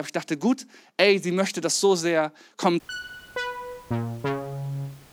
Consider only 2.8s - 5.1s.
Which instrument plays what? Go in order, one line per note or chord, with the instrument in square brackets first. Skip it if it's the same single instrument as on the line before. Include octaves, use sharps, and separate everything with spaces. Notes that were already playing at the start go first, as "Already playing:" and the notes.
[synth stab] F#6
B4
A#2
C#3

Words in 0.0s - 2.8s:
Aber ich dachte, gut, ey, sie möchte das so sehr, komm,